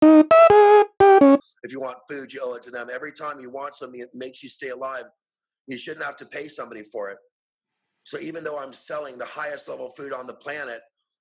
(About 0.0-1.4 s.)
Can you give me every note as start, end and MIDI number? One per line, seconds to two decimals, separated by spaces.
0.02 0.21 63
0.31 0.47 76
0.50 0.82 68
1.00 1.18 67
1.21 1.35 61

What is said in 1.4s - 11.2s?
If you want food, you owe it to them. Every time you want something that makes you stay alive, you shouldn't have to pay somebody for it. So even though I'm selling the highest level food on the planet,